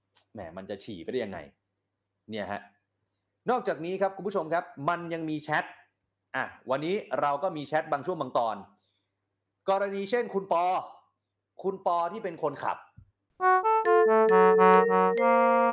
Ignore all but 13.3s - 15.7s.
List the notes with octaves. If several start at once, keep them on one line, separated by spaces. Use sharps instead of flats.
F#4
A4
F4 A4
A3
F#3 A4
F#3
A#4
F#3
A#3 C5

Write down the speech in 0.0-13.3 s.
แหมมันจะฉี่ไปได้ยังไงเนี่ยฮะนอกจากนี้ครับคุณผู้ชมครับ มันยังมีแชทอะวันนี้เราก็มีแชทบางช่วงบางตอนกรณีเช่นคุณปอคุณปอที่เป็นคนขับ